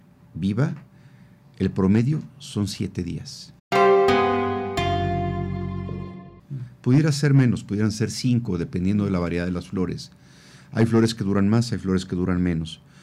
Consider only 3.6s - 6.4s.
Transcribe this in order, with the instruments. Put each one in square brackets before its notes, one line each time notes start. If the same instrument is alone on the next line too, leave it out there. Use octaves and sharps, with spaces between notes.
[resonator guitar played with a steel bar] G3 C5 [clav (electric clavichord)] G4 F5
[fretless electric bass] G2 [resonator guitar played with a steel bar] G#3 B3
[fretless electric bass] F#1 F#2 D3 [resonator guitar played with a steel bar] F4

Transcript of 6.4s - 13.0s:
Mm. Pudiera ser menos, pudieran ser cinco, dependiendo de la variedad de las flores. Hay flores que duran más, hay flores que duran menos,